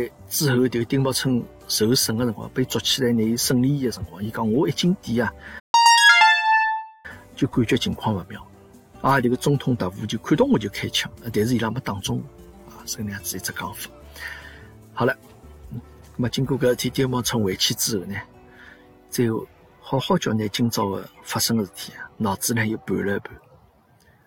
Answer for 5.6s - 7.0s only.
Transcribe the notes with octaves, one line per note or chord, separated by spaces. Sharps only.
A#5
A#5
G#6
F5
A5